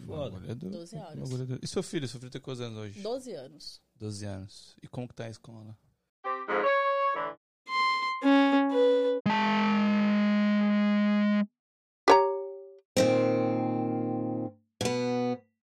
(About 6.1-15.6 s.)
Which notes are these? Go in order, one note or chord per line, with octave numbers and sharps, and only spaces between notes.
C4 G4
F2 G#2
C#5
A2 D3 E3
C6
C#4
B4
G#3 A5
G4 C#5 A#5
A#2 D#3 C4
B2 B3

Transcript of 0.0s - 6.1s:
foda. bagulho é do- 12 horas. é do- E seu filho? Seu filho tem quantos anos hoje? 12 anos. 12 anos. E como que tá a escola?